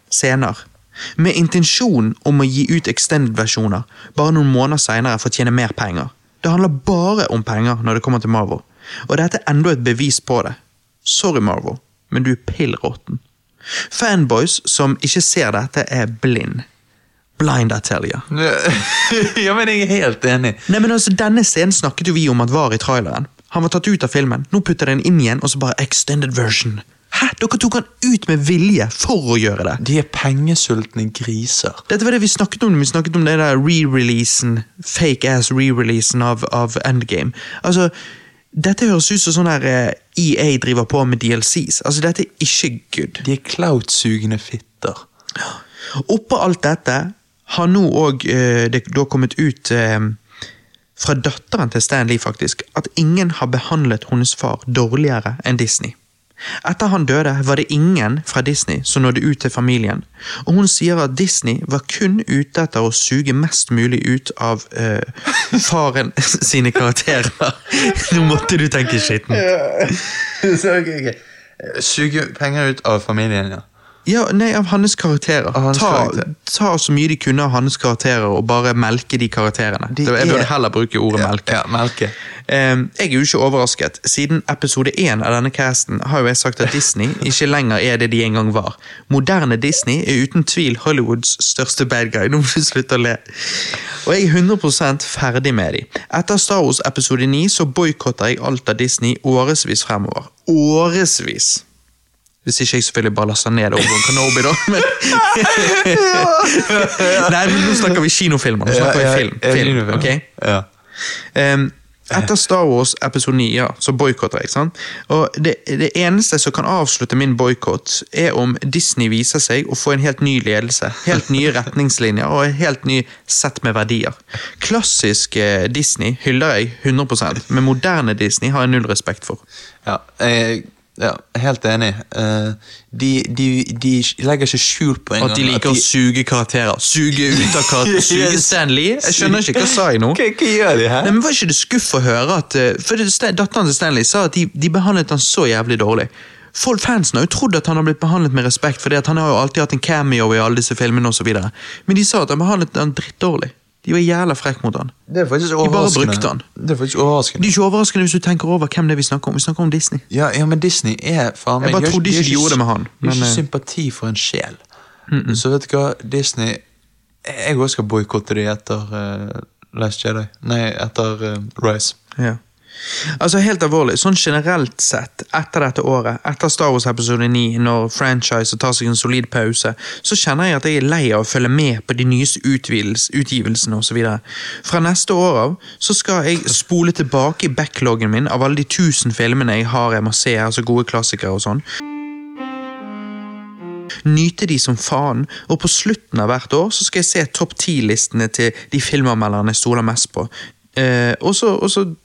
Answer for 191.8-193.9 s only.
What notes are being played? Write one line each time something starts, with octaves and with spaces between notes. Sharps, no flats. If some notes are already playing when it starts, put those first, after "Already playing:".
Already playing: D4
C4
G#3
F3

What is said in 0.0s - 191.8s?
scener, med intensjon om å gi ut extended-versjoner, bare noen måneder seinere for å tjene mer penger. Det handler bare om penger når det kommer til Marvel, og dette er enda et bevis på det. Sorry, Marvel, men du er pill råtten. Fanboys som ikke ser dette, er blind. Blind, I tell you. ja, men jeg er helt enig. Nei, men altså, Denne scenen snakket jo vi om at var i traileren. Han var tatt ut av filmen. Nå putter den inn igjen, og så bare extended version. Hæ? Dere tok han ut med vilje for å gjøre det. De er pengesultne griser. Dette var det vi snakket om. Vi snakket om det der re-releasen, fake-ass re-releasen av, av Endgame. Altså, dette høres ut som sånn der eh, EA driver på med DLCs. Altså, dette er ikke good. De er cloud-sugende fitter. Oppå alt dette har nå òg eh, det da kommet ut eh, fra datteren til Stanley faktisk, at ingen har behandlet hennes far dårligere enn Disney. Etter han døde, var det ingen fra Disney som nådde ut til familien, og hun sier at Disney var kun ute etter å suge mest mulig ut av eh, faren sine karakterer. Nå måtte du tenke skitten. Suge penger ut av familien, ja. Ja, nei, av hans karakterer. Av hans ta, karakter. ta så mye de kunne av hans karakterer, og bare melke de karakterene. De jeg burde er- heller bruke ordet Ja, melke. ja, melke. Um, jeg er jo ikke overrasket. Siden episode én av denne casten har jo jeg sagt at Disney ikke lenger er det de en gang var. Moderne Disney er uten tvil Hollywoods største bad guy. Nå må du slutte å le. Og jeg er 100 ferdig med de. Etter Star Wars episode 9 så boikotter jeg alt av Disney årevis fremover. Årevis! Hvis ikke jeg selvfølgelig bare laster ned Obi-Wan Kenobi, da. Men... Nei, men nå snakker vi kinofilmer. Nå snakker vi film. film ok? Um, etter Star Wars episode 9 ja, så boikotter jeg. sant? Og det, det eneste som kan avslutte min boikott, er om Disney viser seg å få en helt ny ledelse. Helt nye retningslinjer og et helt ny sett med verdier. Klassisk eh, Disney hyller jeg 100% men moderne Disney har jeg null respekt for. Ja, jeg, ja, helt enig. Eh, de, de, de legger ikke skjul på engang At de liker å suge karakterer. Suge ut av karakterer. Suge Yes. Stanley. Jeg skjønner ikke, hva sa jeg nå? Hva, hva gjør de her? Nei, men Var ikke det skuff å høre at eh, For Datteren til Stanley sa at de, de behandlet han så jævlig dårlig. Folk Fansen har jo trodd at han har blitt behandlet med respekt, at han har jo alltid hatt en cameo i alle disse filmene og så videre. Men de sa at han behandlet han drittdårlig. De var jævla frekke mot han. Det er faktisk overraskende. De bare brukte han. Det er faktisk overraskende. Det er ikke overraskende hvis du tenker over hvem det er vi snakker om. Vi snakker om Disney. Ja, ja, men Disney er faen meg Jeg bare de trodde ikke de gjorde det med han, Men, det er ikke eh, sympati for en sjel. Så vet du hva, Disney Jeg òg skal boikotte de etter uh, Last Jedi. Nei, etter uh, Rise. Ja. Altså Helt alvorlig, sånn generelt sett, etter dette året, etter Star Wars episode 9, når franchise tar seg en solid pause, så kjenner jeg at jeg er lei av å følge med på de nyeste utgivelsene osv. Fra neste år av så skal jeg spole tilbake i backloggen min av alle de tusen filmene jeg har jeg må se, altså gode klassikere og sånn,